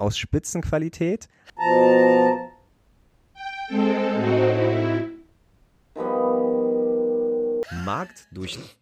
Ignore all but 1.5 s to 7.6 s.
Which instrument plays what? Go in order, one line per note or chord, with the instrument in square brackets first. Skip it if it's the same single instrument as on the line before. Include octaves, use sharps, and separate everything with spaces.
[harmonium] B2 F3 A5 A#5
[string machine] G5
G#3 C4 A4
A2 C4 D#4 F#4
E4
[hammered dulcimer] D#3 F3 G3 B3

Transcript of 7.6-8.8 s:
Markt durch